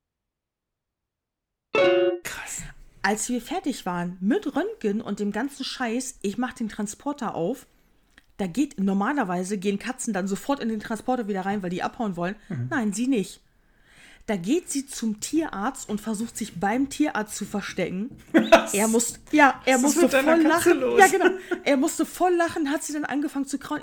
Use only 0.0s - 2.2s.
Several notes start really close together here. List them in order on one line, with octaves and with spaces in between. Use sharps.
A4 C#5 F#4 F4